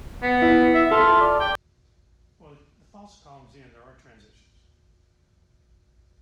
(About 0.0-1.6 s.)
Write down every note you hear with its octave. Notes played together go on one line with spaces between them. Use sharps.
B3
E4
E5
F4 A4
D5
G5